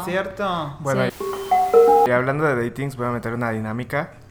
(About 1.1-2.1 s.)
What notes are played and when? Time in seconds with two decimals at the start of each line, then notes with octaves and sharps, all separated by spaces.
1.20 G4
1.33 C#6
1.51 F#5
1.74 A#4
1.88 D4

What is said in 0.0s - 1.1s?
Cierto. Bueno, Sí.